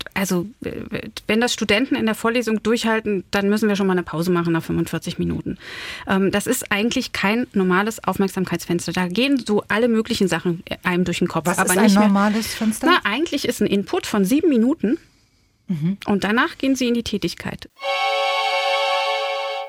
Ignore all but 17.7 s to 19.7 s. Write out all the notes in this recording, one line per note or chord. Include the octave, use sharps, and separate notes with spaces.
A4 C#5 F#5 G5 C#6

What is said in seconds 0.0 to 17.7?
also wenn das Studenten in der Vorlesung durchhalten, dann müssen wir schon mal eine Pause machen nach 45 Minuten. Ähm, das ist eigentlich kein normales Aufmerksamkeitsfenster. Da gehen so alle möglichen Sachen einem durch den Kopf. Was aber ist ein normales Fenster? Na, eigentlich ist ein Input von sieben Minuten Mhm. Und danach gehen sie in die Tätigkeit.